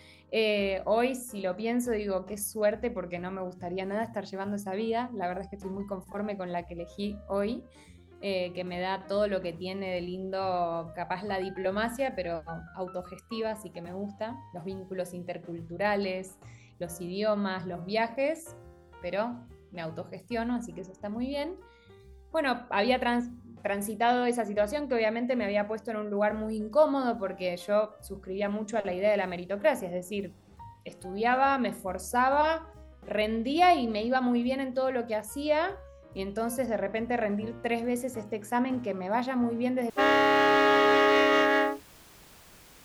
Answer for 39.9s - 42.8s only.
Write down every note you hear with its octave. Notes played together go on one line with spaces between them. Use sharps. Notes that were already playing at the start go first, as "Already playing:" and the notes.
C#4 D#4 G#4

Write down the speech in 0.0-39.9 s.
Eh, hoy, si lo pienso, digo, qué suerte porque no me gustaría nada estar llevando esa vida. La verdad es que estoy muy conforme con la que elegí hoy. Eh, que me da todo lo que tiene de lindo, capaz la diplomacia, pero autogestiva, así que me gusta, los vínculos interculturales, los idiomas, los viajes, pero me autogestiono, así que eso está muy bien. Bueno, había transitado esa situación que obviamente me había puesto en un lugar muy incómodo porque yo suscribía mucho a la idea de la meritocracia, es decir, estudiaba, me esforzaba, rendía y me iba muy bien en todo lo que hacía y entonces de repente rendir tres veces este examen que me vaya muy bien desde